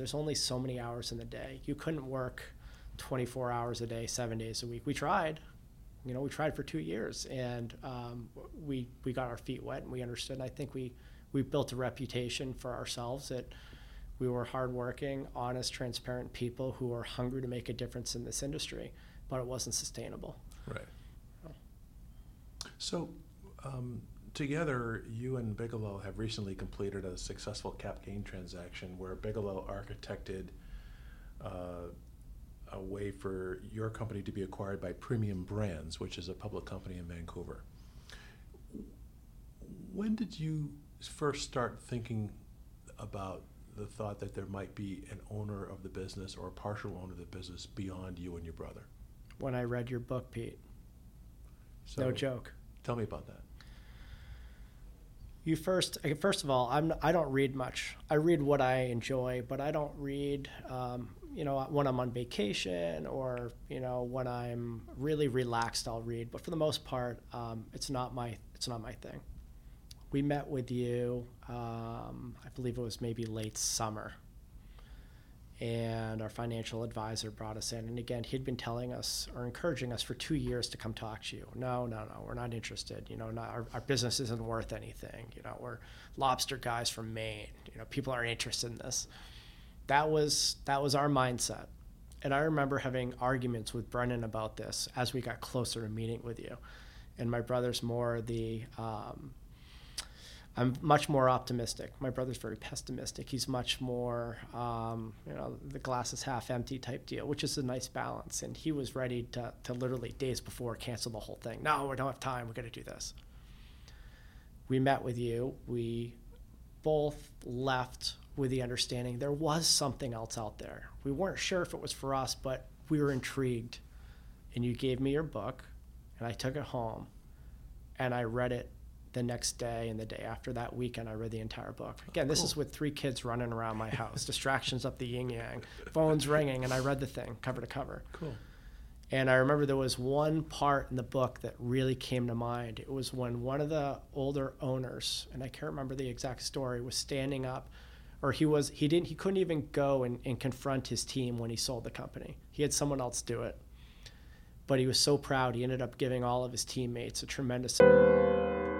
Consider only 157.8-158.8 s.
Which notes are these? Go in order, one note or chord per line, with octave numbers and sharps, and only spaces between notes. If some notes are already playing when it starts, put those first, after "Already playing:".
Already playing: D#2 D#3 G3 B3 B4 C5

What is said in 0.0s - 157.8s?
There's only so many hours in the day. You couldn't work 24 hours a day, seven days a week. We tried, you know, we tried for two years, and um, we we got our feet wet and we understood. And I think we we built a reputation for ourselves that we were hardworking, honest, transparent people who are hungry to make a difference in this industry, but it wasn't sustainable. Right. So, um, together, you and Bigelow have recently completed a successful cap gain transaction where Bigelow architected uh, a way for your company to be acquired by Premium Brands, which is a public company in Vancouver. When did you first start thinking about the thought that there might be an owner of the business or a partial owner of the business beyond you and your brother? When I read your book, Pete. So, no joke. Tell me about that you first first of all i'm i don't read much. I read what i enjoy but i don't read um, you know when i'm on vacation or you know when i'm really relaxed i'll read. But for the most part um, it's not my it's not my thing. We met with you um, i believe it was maybe late summer and our financial advisor brought us in. And again, he'd been telling us or encouraging us for two years to come talk to you. No, no, no, we're not interested. You know, not, our, our business isn't worth anything. You know, we're lobster guys from Maine. You know, people aren't interested in this. That was that was our mindset. And I remember having arguments with Brendan about this as we got closer to meeting with you. And my brother's more the um, I'm much more optimistic. My brother's very pessimistic. He's much more, um, you know, the glass is half empty type deal, which is a nice balance. And he was ready to, to literally days before cancel the whole thing. No, we don't have time. We're going to do this. We met with you. We both left with the understanding there was something else out there. We weren't sure if it was for us, but we were intrigued. And you gave me your book, and I took it home, and I read it the next day and the day after that weekend i read the entire book. Again this cool. is with three kids running around my house distractions up the yin yang phones ringing and i read the thing cover to cover. Cool. And i remember there was one part in the book that really came to mind. It was when one of the older owners and i can't remember the exact story was standing up or he was he didn't he couldn't even go and, and confront his team when he sold the company. He had someone else do it. But he was so proud he ended up giving all of his teammates a tremendous